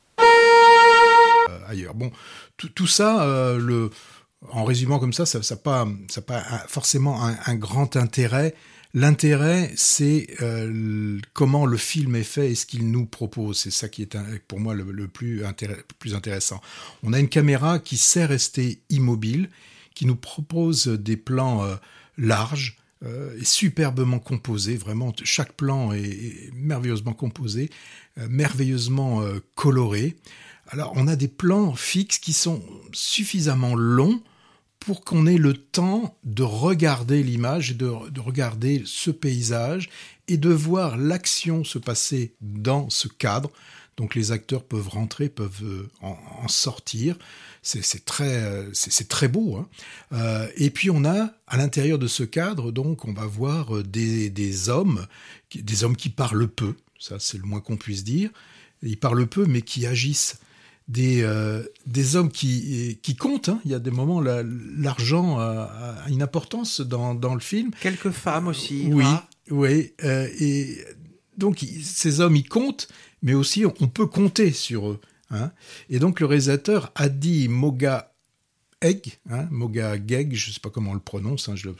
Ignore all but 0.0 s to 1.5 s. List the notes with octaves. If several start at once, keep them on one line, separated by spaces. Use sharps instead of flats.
A#4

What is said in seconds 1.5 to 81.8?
ailleurs. Bon, tout ça, le en résumant comme ça, ça n'a pas, forcément un, grand intérêt L'intérêt, c'est euh, comment le film est fait et ce qu'il nous propose. C'est ça qui est pour moi le, plus, intéressant. On a une caméra qui sait rester immobile, qui nous propose des plans euh, larges, euh, superbement composés. Vraiment, chaque plan est, merveilleusement composé, merveilleusement coloré. Alors, on a des plans fixes qui sont suffisamment longs pour qu'on ait le temps de regarder l'image et de, regarder ce paysage et de voir l'action se passer dans ce cadre. Donc les acteurs peuvent rentrer, peuvent euh, en, sortir. C'est très, euh, très beau. Hein. Euh, et puis on a à l'intérieur de ce cadre, donc on va voir des hommes, des hommes qui parlent peu. Ça c'est le moins qu'on puisse dire. Ils parlent peu, mais qui agissent des, euh, des hommes qui, qui comptent. Hein. Il y a des moments, l'argent a, une importance dans, dans le film. Quelques femmes aussi. Oui, oui. Euh, et donc, ces hommes, ils comptent, mais aussi on peut compter sur eux. Hein. Et donc, le réalisateur Adi Moga Egg, hein, Moga Geg, je ne sais pas comment on le prononce, hein, je le